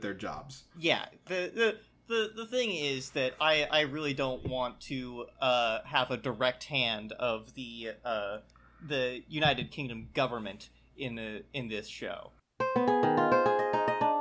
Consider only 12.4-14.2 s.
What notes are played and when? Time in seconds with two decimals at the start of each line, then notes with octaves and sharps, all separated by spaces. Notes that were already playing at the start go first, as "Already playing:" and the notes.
12.60 C5
12.76 B3
12.87 G#4
13.03 D#3
13.17 F4
13.32 C5
13.46 G#4
13.59 D#5
13.73 D#4
13.88 D#5
14.01 D4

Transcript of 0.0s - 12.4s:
their jobs. yeah the the the, the thing is that I, I really don't want to uh, have a direct hand of the uh, the United Kingdom government in a, in this show.